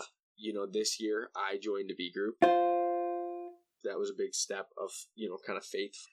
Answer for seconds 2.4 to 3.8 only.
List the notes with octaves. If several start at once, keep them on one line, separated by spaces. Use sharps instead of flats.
F4 C5